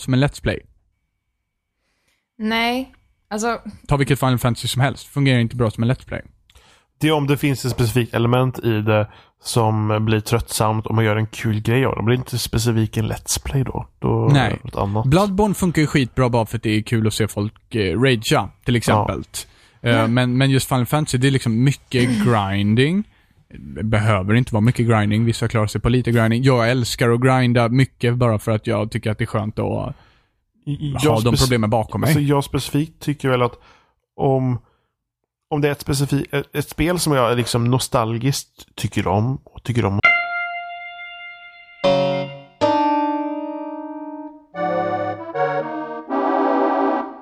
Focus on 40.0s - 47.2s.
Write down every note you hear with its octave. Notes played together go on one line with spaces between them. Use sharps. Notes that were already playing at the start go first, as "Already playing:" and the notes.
F5
C#3 F#3 C6
D4 D#4
G#2 F3 D5 F#5
E4
D3 A#4 C#5 F#5
A#3 D#4
B3 C#4 D#4 E4 G4